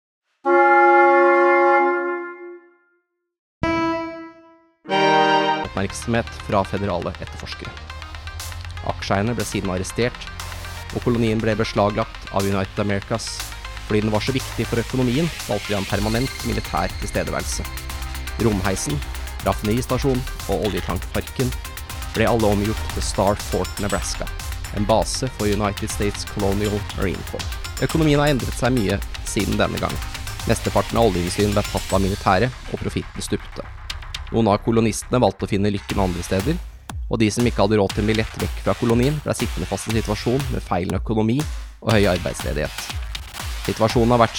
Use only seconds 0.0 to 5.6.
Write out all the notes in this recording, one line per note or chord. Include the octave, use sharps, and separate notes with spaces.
C#4 F4
E4
D#3 G3 G5 A#5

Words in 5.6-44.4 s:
oppmerksomhet fra federale etterforskere. Aksjeierne ble siden arrestert, og kolonien ble beslaglagt av United Americas. Fordi den var så viktig for økonomien, valgte de en permanent militær tilstedeværelse. Romheisen, raffineristasjonen og oljetankparken ble alle omgjort til Star Fort, Nebraska, en base for United States Colonial Marine Corps. Økonomien har endret seg mye siden denne gang. Mesteparten av oljeindustrien ble tatt av militæret, og profitten stupte. Noen av kolonistene valgte å finne lykken andre steder, og de som ikke hadde råd til en billett vekk fra kolonien, ble sittende fast i en situasjon med feil økonomi og høy arbeidsledighet. Situasjonen har vært